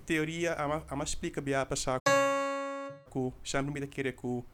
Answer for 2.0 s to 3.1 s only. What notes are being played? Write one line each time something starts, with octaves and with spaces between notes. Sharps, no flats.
C#4